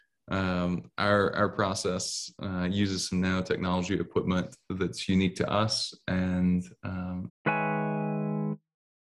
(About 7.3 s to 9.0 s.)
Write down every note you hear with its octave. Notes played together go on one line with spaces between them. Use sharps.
D#3 G#3 B4 C#5 E5 G#5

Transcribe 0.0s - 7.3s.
um, our, our process uh, uses some nanotechnology equipment that's unique to us, and um,